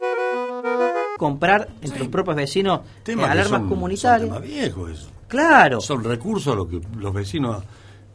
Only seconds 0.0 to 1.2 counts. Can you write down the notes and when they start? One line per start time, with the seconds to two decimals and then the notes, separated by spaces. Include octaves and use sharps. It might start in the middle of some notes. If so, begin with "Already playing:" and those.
0.02 F#4 B4
0.12 A#4
0.17 F#4 B4
0.33 B3
0.48 B3
0.63 B3 A#4
0.79 F4 B4
0.94 G#4 B4